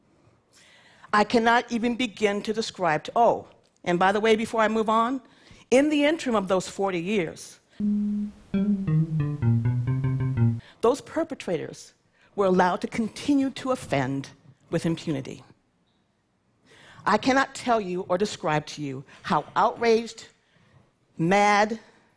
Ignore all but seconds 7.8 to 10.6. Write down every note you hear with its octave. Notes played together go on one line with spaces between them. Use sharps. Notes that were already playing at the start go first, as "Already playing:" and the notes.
Already playing: G#3
G3
G#3
G3
D#3
E3
D#3
D3
A#2
B2
C3
C3
C3
A#2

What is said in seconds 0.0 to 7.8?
I cannot even begin to describe. To, oh, and by the way, before I move on, in the interim of those 40 years,